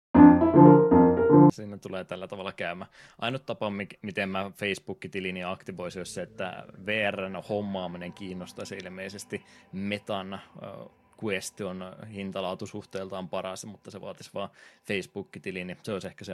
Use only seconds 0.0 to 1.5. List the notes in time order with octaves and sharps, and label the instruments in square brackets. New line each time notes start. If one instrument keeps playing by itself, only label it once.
[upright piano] F2 D4
E4
D3 F3
A#4
F2 A#4
A#4
D3 F3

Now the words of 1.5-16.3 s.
siinä tulee tällä tavalla käymään. Ainut tapa, miten mä Facebook-tilini aktivoisin, olisi se, että VRn hommaaminen kiinnostaisi ilmeisesti Metan Question hintalaatu suhteeltaan paras, mutta se vaatisi vaan Facebook-tili, niin se olisi ehkä se